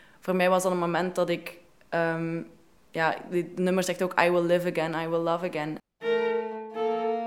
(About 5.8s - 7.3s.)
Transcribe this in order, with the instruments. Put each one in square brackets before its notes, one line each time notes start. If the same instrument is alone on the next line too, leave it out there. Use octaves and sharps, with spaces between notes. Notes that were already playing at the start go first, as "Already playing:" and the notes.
[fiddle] A3 [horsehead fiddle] A#4
[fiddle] A#3 [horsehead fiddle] A4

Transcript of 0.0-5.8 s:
voor mij was dat een moment dat ik... ehm, ja, dit nummer zegt ook I will live again, I will love again.